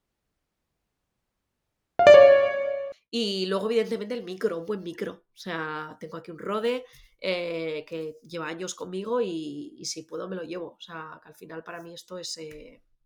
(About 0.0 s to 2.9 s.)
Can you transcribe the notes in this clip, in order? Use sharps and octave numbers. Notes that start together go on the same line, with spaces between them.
F5
D5
C#5